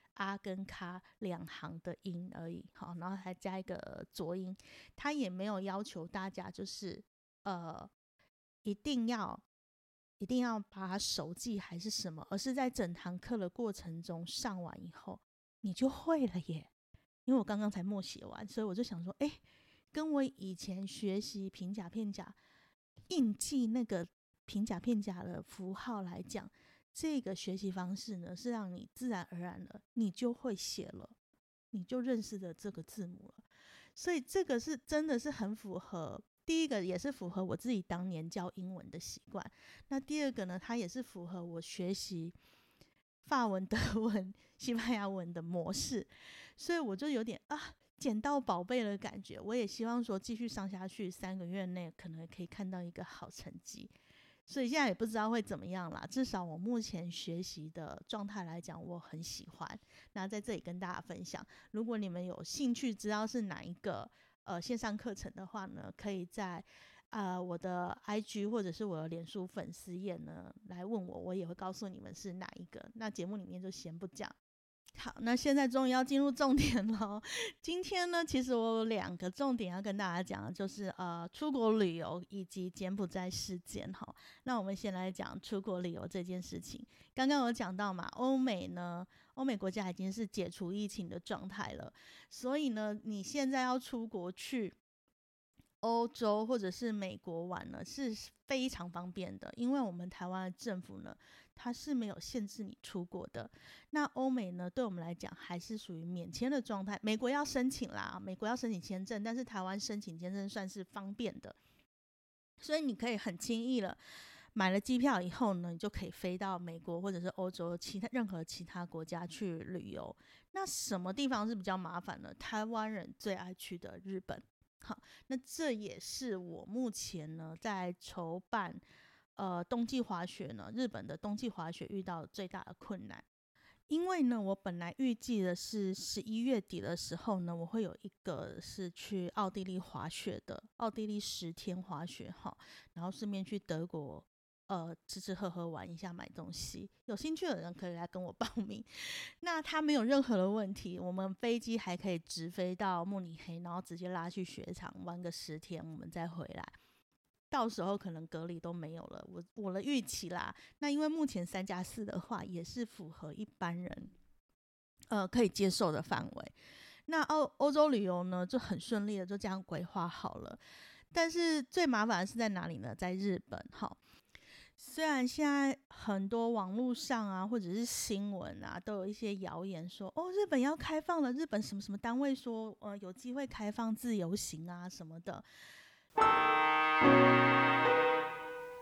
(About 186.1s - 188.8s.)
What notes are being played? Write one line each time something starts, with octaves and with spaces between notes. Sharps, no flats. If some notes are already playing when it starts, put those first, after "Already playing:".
D#3 A4 E6
B2 C#4
B4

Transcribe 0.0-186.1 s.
啊跟卡两行的音而已。好，然后还加一个浊音。他也没有要求大家就是呃一定要一定要把它熟记还是什么，而是在整堂课的过程中上完以后，你就会了耶。因为我刚刚才默写完，所以我就想说，哎。跟我以前学习平假片假印记那个平假片假的符号来讲，这个学习方式呢，是让你自然而然的，你就会写了，你就认识了这个字母了。所以这个是真的是很符合第一个，也是符合我自己当年教英文的习惯。那第二个呢，它也是符合我学习法文、德文、 西班牙文的模式。所以我就有点啊。捡到宝贝的感觉，我也希望说继续上下去，三个月内可能可以看到一个好成绩。所以现在也不知道会怎么样啦，至少我目前学习的状态来讲，我很喜欢。那在这里跟大家分享，如果你们有兴趣知道是哪一个呃线上课程的话呢，可以在 呃我的 IG 或者是我的脸书粉丝页呢来问我，我也会告诉你们是哪一个。那节目里面就先不讲。好，那现在终于要进入重点了。今天呢，其实我有两个重点要跟大家讲，就是呃，出国旅游以及柬埔寨事件。哈，那我们先来讲出国旅游这件事情。刚刚有讲到嘛，欧美呢，欧美国家已经是解除疫情的状态了，所以呢，你现在要出国去。欧洲或者是美国玩呢是非常方便的，因为我们台湾的政府呢，它是没有限制你出国的。那欧美呢，对我们来讲还是属于免签的状态。美国要申请啦，美国要申请签证，但是台湾申请签证算是方便的，所以你可以很轻易了买了机票以后呢，你就可以飞到美国或者是欧洲其他任何其他国家去旅游。那什么地方是比较麻烦呢？台湾人最爱去的日本。好，那这也是我目前呢在筹办呃冬季滑雪呢，日本的冬季滑雪遇到最大的困难，因为呢我本来预计的是十一月底的时候呢，我会有一个是去奥地利滑雪的，奥地利十天滑雪哈，然后顺便去德国。呃，吃吃喝喝玩一下，买东西，有兴趣的人可以来跟我报名。那他没有任何的问题，我们飞机还可以直飞到慕尼黑，然后直接拉去雪场玩个十天，我们再回来。到时候可能隔离都没有了，我我的预期啦。那因为目前三加四的话，也是符合一般人呃可以接受的范围。那欧欧洲旅游呢，就很顺利的就这样规划好了。但是最麻烦的是在哪里呢？在日本，哈。虽然现在很多网络上啊，或者是新闻啊，都有一些谣言说，哦，日本要开放了，日本什么什么单位说，呃，有机会开放自由行啊什么的。